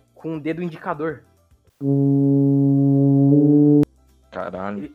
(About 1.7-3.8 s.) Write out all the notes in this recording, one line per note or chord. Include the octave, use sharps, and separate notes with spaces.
C#3
D3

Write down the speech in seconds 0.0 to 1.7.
com o dedo indicador.